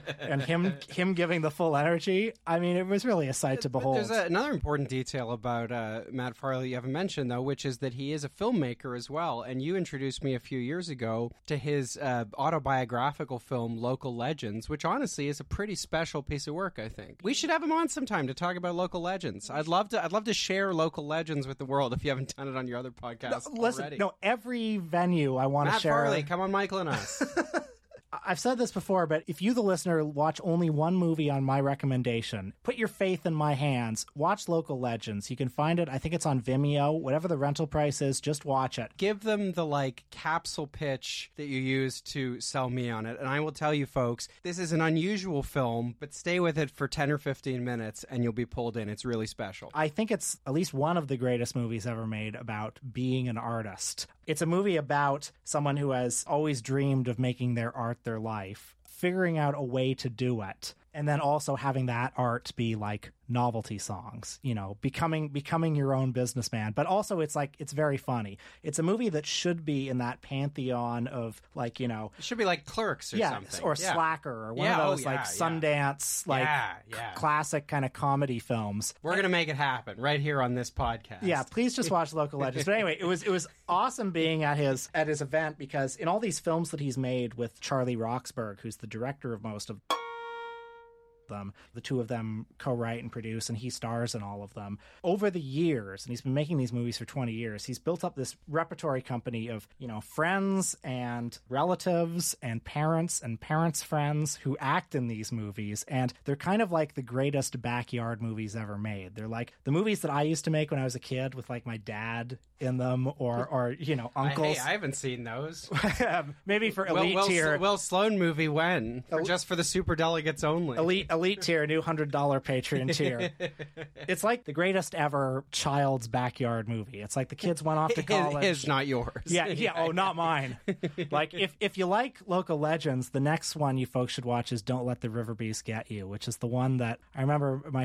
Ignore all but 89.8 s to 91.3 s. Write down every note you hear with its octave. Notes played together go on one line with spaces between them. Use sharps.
A#4 C#6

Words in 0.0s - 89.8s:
and him him giving the full energy, I mean, it was really a sight to behold. There's a, another important detail about uh, Matt Farley you haven't mentioned, though, which is that he is a filmmaker as well. And you introduced me a few years ago to his uh, autobiographical film, Local Legends, which honestly is a pretty special piece of work. I think we should have him on sometime to talk about local legends. I'd love to. I'd love to share local legends with the world. If you haven't done it on your other podcast, Listen, already. no, every venue I want to Matt share. Farley, come on, Michael and us. I've said this before, but if you, the listener, watch only one movie on my recommendation, put your faith in my hands. Watch Local Legends. You can find it. I think it's on Vimeo. Whatever the rental price is, just watch it. give them the like capsule pitch that you use to sell me on it. And I will tell you folks, this is an unusual film, but stay with it for 10 or 15 minutes and you'll be pulled in. It's really special. I think it's at least one of the greatest movies ever made about being an artist. It's a movie about someone who has always dreamed of making their art their life, figuring out a way to do it, and then also having that art be like novelty songs, you know, becoming becoming your own businessman. But also it's like it's very funny. It's a movie that should be in that pantheon of like, you know, It should be like Clerks or yeah, something. or Yeah. Slacker or one Yeah, of oh, those like yeah, yeah. Sundance like c- classic kind of comedy films. We're going to make it happen right here on this podcast. Yeah, please just watch Local Legends. But anyway, it was it was awesome being at his at his event because in all these films that he's made with Charlie Roxburgh, who's the director of most of